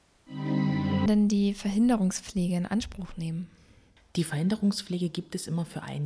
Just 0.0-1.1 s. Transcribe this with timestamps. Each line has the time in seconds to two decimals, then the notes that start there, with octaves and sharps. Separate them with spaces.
0.24 D3 G3 C4 D#4 B5
0.57 F#2 D3 G3 C4 B5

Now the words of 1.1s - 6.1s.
denn die Verhinderungspflege in Anspruch nehmen? Die Verhinderungspflege gibt es immer für ein